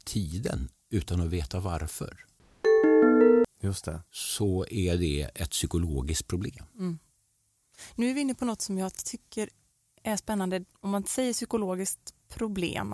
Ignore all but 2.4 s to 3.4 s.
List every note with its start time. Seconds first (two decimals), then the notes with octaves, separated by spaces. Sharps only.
2.64 G4 A4
2.84 D#4
3.02 B3
3.21 A#4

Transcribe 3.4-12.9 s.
Just det. Så är det ett psykologiskt problem. Mm. Nu är vi inne på något som jag tycker är spännande. Om man säger psykologiskt problem,